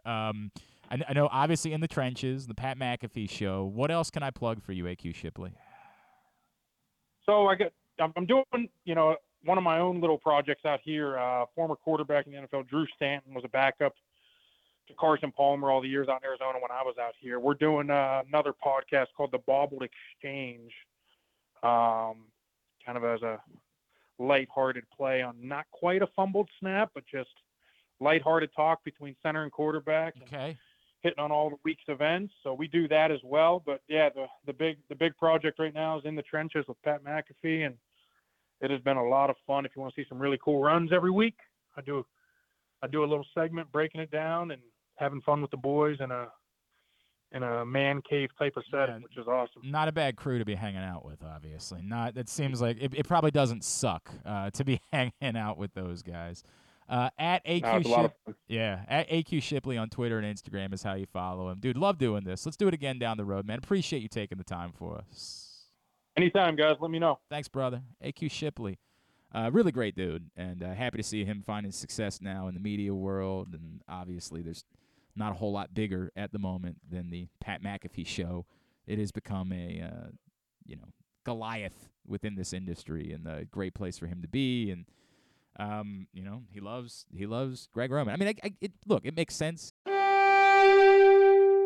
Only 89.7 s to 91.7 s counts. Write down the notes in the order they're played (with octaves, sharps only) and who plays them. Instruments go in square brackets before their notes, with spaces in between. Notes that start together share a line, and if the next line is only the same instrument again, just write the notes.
[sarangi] G4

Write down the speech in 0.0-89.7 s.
Um, I, I know obviously in the trenches, the Pat McAfee show. What else can I plug for you, AQ Shipley? So I get I'm I'm doing you know one of my own little projects out here. Uh, former quarterback in the NFL, Drew Stanton, was a backup to Carson Palmer all the years out in Arizona when I was out here. We're doing uh, another podcast called The Bobbled Exchange, um, kind of as a lighthearted play on not quite a fumbled snap, but just lighthearted talk between center and quarterback. And Okay. hitting on all the week's events. So we do that as well. But yeah, the the big the big project right now is in the trenches with Pat McAfee, and it has been a lot of fun. If you want to see some really cool runs every week, I do I do a little segment breaking it down and having fun with the boys and a in a man cave type of setting, Yeah. which is awesome. Not a bad crew to be hanging out with, obviously. Not. It seems like it, it probably doesn't suck uh, to be hanging out with those guys. Uh, at AQ No, it's a lot of Ship- yeah, at AQ Shipley on Twitter and Instagram is how you follow him, dude. Love doing this. Let's do it again down the road, man. Appreciate you taking the time for us. Anytime, guys, let me know. Thanks, brother. AQ Shipley. Uh, really great dude, and uh, happy to see him finding success now in the media world. And obviously, there's not a whole lot bigger at the moment than the Pat McAfee show. It has become a, uh, you know, Goliath within this industry, and a great place for him to be. And um, you know, he loves he loves Greg Roman. I mean, I, I, it, look, it makes sense.